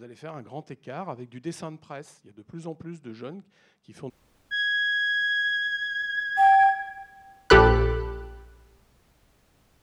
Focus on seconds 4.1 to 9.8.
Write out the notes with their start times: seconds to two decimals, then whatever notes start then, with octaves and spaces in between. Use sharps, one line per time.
4.51 G#6
6.37 G5
7.50 A#1 G4 A4 B5 F#6